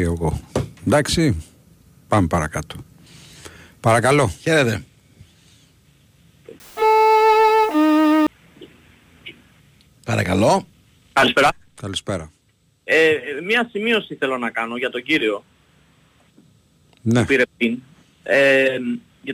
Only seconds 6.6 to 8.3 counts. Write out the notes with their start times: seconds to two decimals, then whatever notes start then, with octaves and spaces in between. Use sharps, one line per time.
6.79 A4
7.72 D#4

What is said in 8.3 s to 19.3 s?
Παρακαλώ. Καλησπέρα. Καλησπέρα. Ε, ε, μία σημείωση θέλω να κάνω για τον κύριο Ναι. που πήρε πριν, ε, για